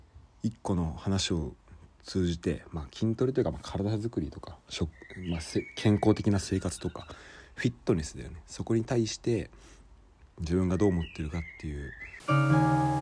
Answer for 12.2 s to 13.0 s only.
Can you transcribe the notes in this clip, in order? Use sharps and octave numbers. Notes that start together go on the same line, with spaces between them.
C#3 D#4 D5 F6
D#2 G#5